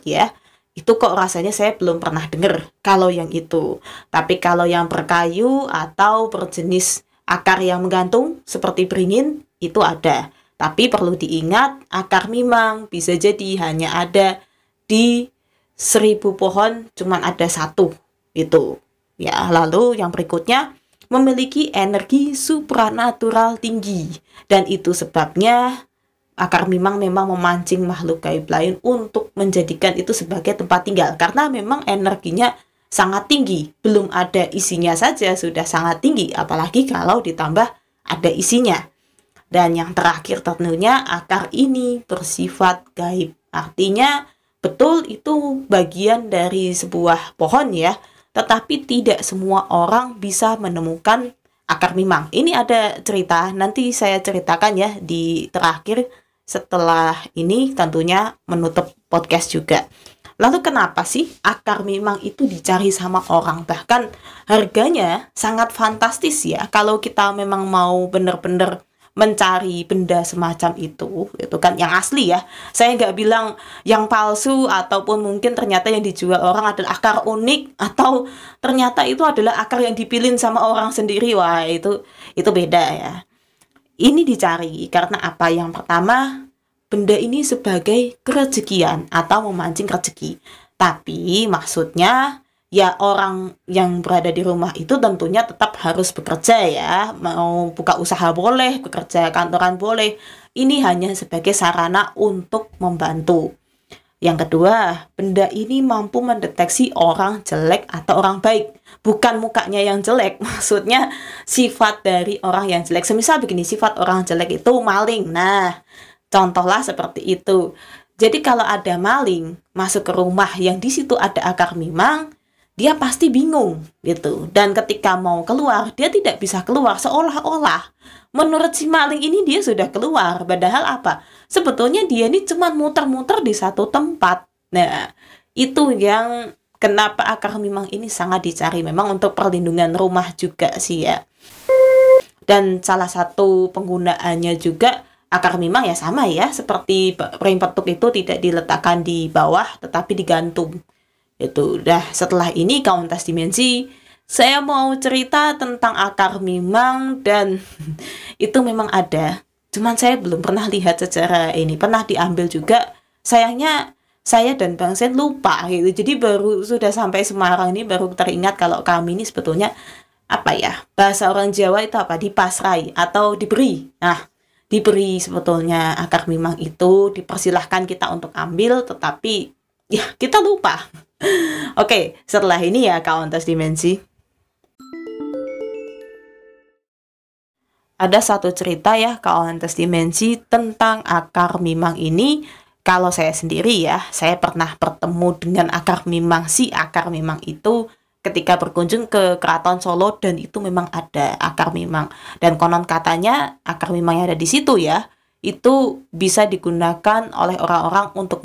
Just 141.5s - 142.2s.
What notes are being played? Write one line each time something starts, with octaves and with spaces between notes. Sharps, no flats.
C5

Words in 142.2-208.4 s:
Dan salah satu penggunaannya juga akar memang ya sama ya seperti ring petuk itu tidak diletakkan di bawah tetapi digantung itu udah setelah ini kauntas dimensi saya mau cerita tentang akar mimang dan itu memang ada. Cuman saya belum pernah lihat secara ini pernah diambil juga. Sayangnya saya dan Bang Sen lupa gitu. Jadi baru sudah sampai Semarang ini baru teringat kalau kami ini sebetulnya apa ya bahasa orang Jawa itu apa? Dipasrai atau diberi. Nah diberi sebetulnya akar mimang itu dipersilahkan kita untuk ambil tetapi ya kita lupa Oke, setelah ini ya Kauntas Dimensi. Ada satu cerita ya Kauntas Dimensi tentang akar mimang ini. Kalau saya sendiri ya, saya pernah bertemu dengan akar mimang si akar mimang itu ketika berkunjung ke keraton Solo dan itu memang ada akar mimang dan konon katanya akar mimang yang ada di situ ya itu bisa digunakan oleh orang-orang untuk